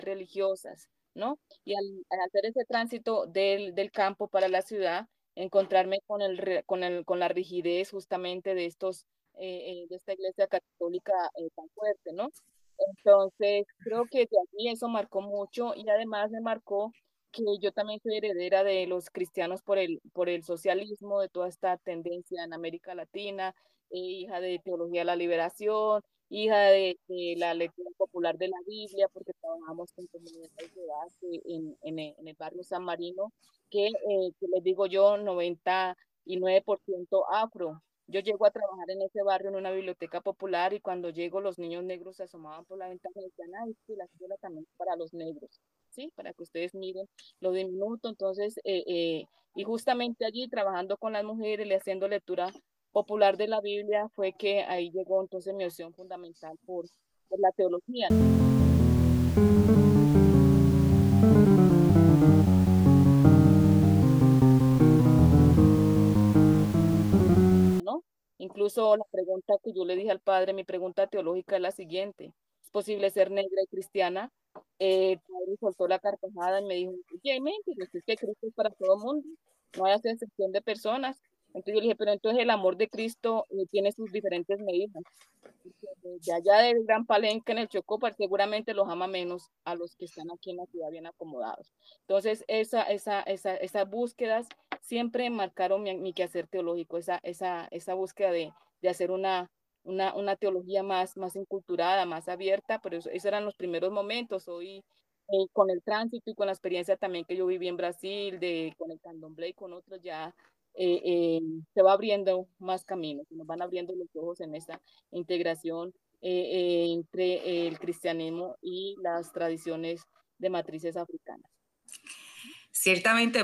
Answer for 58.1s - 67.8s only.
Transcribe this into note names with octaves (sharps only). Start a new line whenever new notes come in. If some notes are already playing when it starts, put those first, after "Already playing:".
Already playing: F2 A3
C3
C3
E2
B2
E2
E2
G2 G#3
G2
A3
D3 G#3
D3
E2 G3
C#3
E2
C#3
G2
G2
A3
D3 G#3
D3 G3
F#3
D3 F3
G2
E3
D3
D#3
G2
F#2
F#2
C#3
C#3
G2 D#3
G2
G2
G2
C3
C3
C3
C3
B2 D#3
B2
D#3
E2
D3
B2
G#2 D#3
G#2
G#2
G#2
G#2 D#3
G#2
G#2 E3
G#2
F#2 G3
F#3
F3
F#2 F#3
F#2